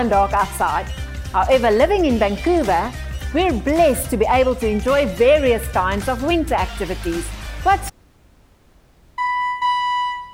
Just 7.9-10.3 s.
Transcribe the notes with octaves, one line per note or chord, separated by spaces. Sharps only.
B5
B5